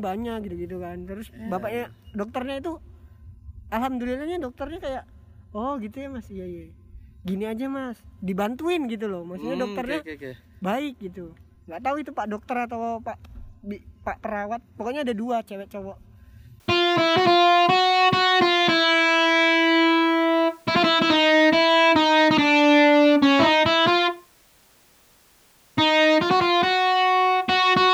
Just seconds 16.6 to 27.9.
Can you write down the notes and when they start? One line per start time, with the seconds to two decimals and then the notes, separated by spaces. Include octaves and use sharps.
16.70 F4
16.98 E4
17.18 F#4
17.27 F4
17.70 F#4
18.13 F#4
18.41 F4
18.68 E4
20.68 E4
20.76 F4
20.84 E4
21.02 E4
21.10 D#4
21.53 E4
21.96 D#4
22.31 D#4
22.38 D4
23.23 C#4
23.40 E4
23.43 D#4
23.66 E4
23.87 F4
25.78 D#4
26.21 F4
26.31 F#4
26.41 F4
26.63 F#4
27.49 F#4
27.77 F#4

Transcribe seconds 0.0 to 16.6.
banyak gitu-gitu kan. Terus bapaknya dokternya itu alhamdulillahnya dokternya kayak oh gitu ya mas. Iya iya gini aja mas. Dibantuin gitu loh. Maksudnya Hmm, dokternya oke, oke, oke. baik gitu. Nggak tahu itu pak dokter atau pak bi- pak perawat. Pokoknya ada dua cewek cowok.